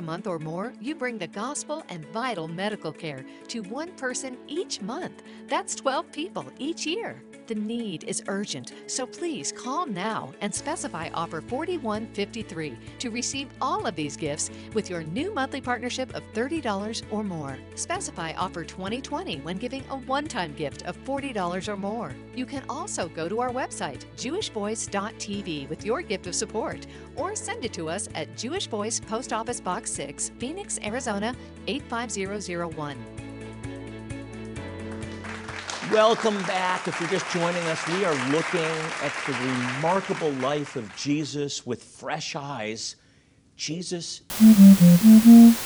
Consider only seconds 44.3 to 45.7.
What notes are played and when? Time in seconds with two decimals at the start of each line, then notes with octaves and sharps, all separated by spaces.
44.40 A3
44.57 G3
44.79 F3
45.02 A3
45.24 A#3